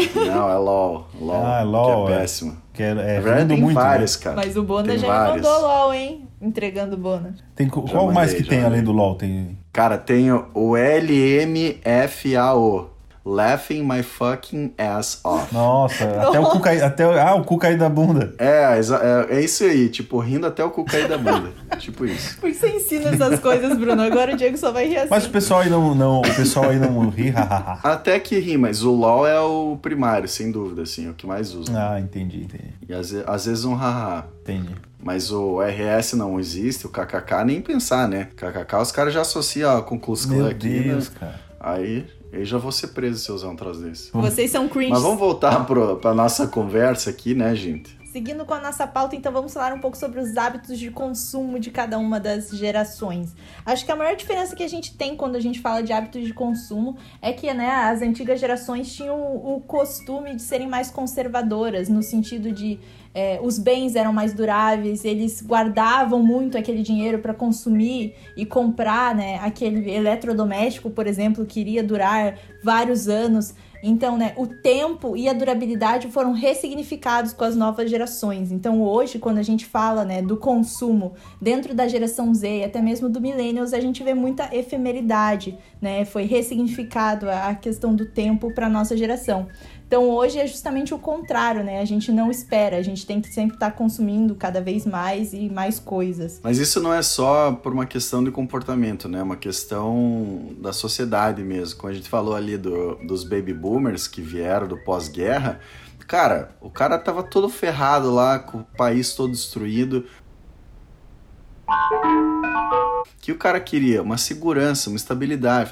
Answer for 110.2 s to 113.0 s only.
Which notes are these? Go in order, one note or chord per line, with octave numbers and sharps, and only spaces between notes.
A5 C6 C#6 F#6 G6
A4 F#5
D#4 B5 E6 A#6
F5 F#6 D#7
A5 C#6
B4 A5 C#6 D#6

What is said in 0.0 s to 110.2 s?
Não, é LOL. LOL. Ah, LOL. Que é é. péssimo. Que é, é verdade, tem muito. né? vários, cara. Mas o Bona Tem já vários. me mandou LOL, hein? Entregando o Bona. Tem, Já qual mais mandei, que já tem mandei. além do LoL? Tem. Cara, tem o o LMFAO. Laughing my fucking ass off. Nossa, até o cu cair. Até, ah, o cu cair da bunda. É, é, é isso aí, tipo, rindo até o cu cair da bunda. tipo isso. Por que você ensina essas coisas, Bruno? Agora o Diego só vai rir assim. Mas o pessoal aí não, não, o pessoal aí não ri, hahaha. Até que ri, mas o LOL é o primário, sem dúvida, assim, é o que mais usa. ah, entendi, entendi. E às, às vezes um haha. Entendi. Mas o RS não existe, o KKK nem pensar, né? KKK os caras já associam a com Klux Klan Meu aqui, Deus, né? cara. Aí eu já vou ser preso se eu usar um troço desse. Vocês são cringe. Mas vamos voltar pro, pra nossa conversa aqui, né, gente? Seguindo com a nossa pauta, então vamos falar um pouco sobre os hábitos de consumo de cada uma das gerações. Acho que a maior diferença que a gente tem quando a gente fala de hábitos de consumo é que né, as antigas gerações tinham o costume de serem mais conservadoras, no sentido de é, os bens eram mais duráveis, eles guardavam muito aquele dinheiro para consumir e comprar né, aquele eletrodoméstico, por exemplo, que iria durar vários anos. Então, né, o tempo e a durabilidade foram ressignificados com as novas gerações. Então, hoje, quando a gente fala, né, do consumo dentro da geração Z e até mesmo do millennials, a gente vê muita efemeridade, né? Foi ressignificado a questão do tempo para nossa geração. Então, hoje é justamente o contrário, né? A gente não espera, a gente tem que sempre estar consumindo cada vez mais e mais coisas. Mas isso não é só por uma questão de comportamento, né? É uma questão da sociedade mesmo. Como a gente falou ali do, dos baby boomers que vieram do pós-guerra, cara, o cara tava todo ferrado lá, com o país todo destruído.